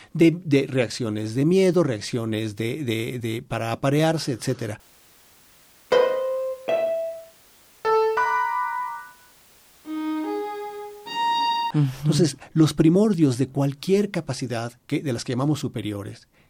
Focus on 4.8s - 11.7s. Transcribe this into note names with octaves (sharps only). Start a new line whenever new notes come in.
B4 C5 D#5
E5
A4
A#5 B5 D6 F#6
D#4
G#4
A#5